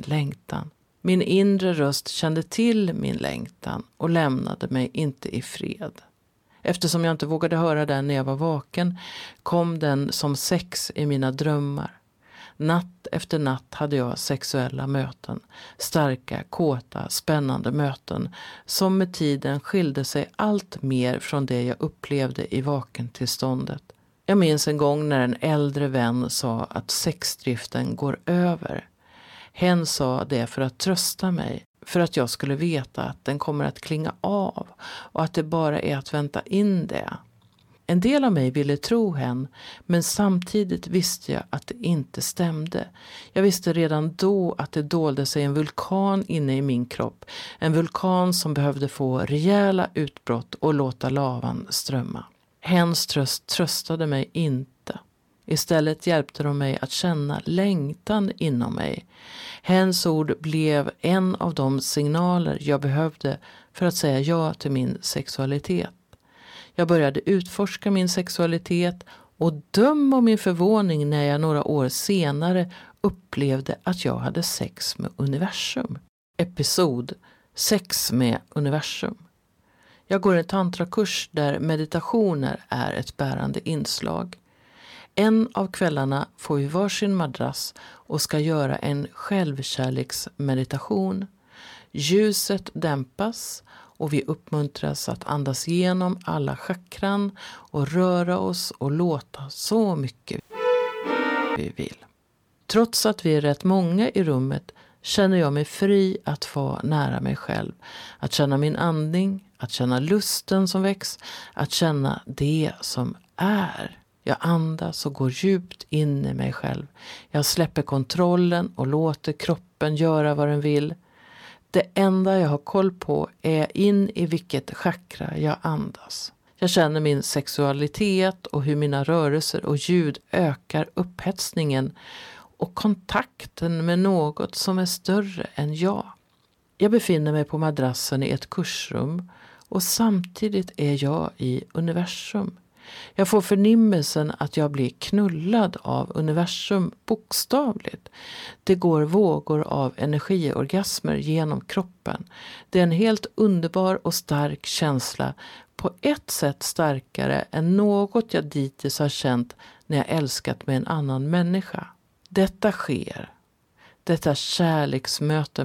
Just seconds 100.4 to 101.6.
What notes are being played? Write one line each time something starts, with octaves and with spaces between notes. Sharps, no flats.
A4 B4
B3 C4 D4 D#4 A#4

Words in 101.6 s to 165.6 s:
vi vill. Trots att vi är rätt många i rummet känner jag mig fri att vara nära mig själv. Att känna min andning, att känna lusten som väcks, att känna det som är. Jag andas och går djupt in i mig själv. Jag släpper kontrollen och låter kroppen göra vad den vill. Det enda jag har koll på är in i vilket chakra jag andas. Jag känner min sexualitet och hur mina rörelser och ljud ökar upphetsningen och kontakten med något som är större än jag. Jag befinner mig på madrassen i ett kursrum och samtidigt är jag i universum. Jag får förnimmelsen att jag blir knullad av universum bokstavligt. Det går vågor av energiorgasmer genom kroppen. Det är en helt underbar och stark känsla. På ett sätt starkare än något jag dittills har känt när jag älskat med en annan människa. Detta sker. Detta kärleksmöte